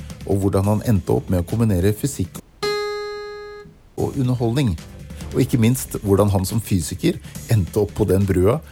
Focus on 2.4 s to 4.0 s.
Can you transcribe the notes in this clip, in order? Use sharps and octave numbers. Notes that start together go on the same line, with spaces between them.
G#4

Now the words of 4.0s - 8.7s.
og underholdning. Og ikke minst hvordan han som fysiker endte opp på den brua